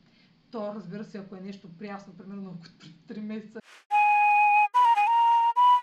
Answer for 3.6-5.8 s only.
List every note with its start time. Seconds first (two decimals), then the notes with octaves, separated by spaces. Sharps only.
3.91 G#5
4.74 B5
4.85 A#5
4.96 G#5
5.07 A#5
5.56 B5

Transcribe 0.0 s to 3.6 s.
То, разбира се, ако е нещо прясно, примерно ако 3 месеца